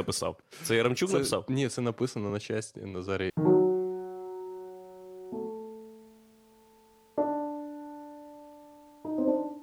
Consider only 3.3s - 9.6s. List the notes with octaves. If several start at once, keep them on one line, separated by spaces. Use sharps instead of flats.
D#3
F#3
A3
D4
D#4
C4
D4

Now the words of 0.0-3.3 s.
написав. Це Яремчук написав? ні, це написано на честі Назарія